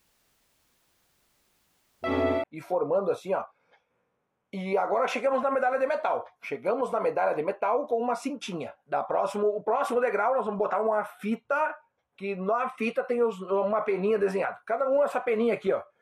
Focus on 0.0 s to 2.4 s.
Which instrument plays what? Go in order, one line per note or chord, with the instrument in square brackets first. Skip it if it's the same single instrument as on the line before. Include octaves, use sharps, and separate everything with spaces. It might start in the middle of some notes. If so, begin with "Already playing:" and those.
[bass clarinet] F2 [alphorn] B2 [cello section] C#4 D4 [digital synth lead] E5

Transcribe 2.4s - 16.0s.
ir formando assim, ó. E agora chegamos na medalha de metal. Chegamos na medalha de metal com uma cintinha. Da próximo, o próximo degrau nós vamos botar uma fita que na fita tem os, uma peninha desenhada. Cada um essa peninha aqui, ó.